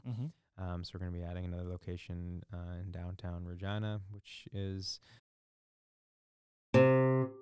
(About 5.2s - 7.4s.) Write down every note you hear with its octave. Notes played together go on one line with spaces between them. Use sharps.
C3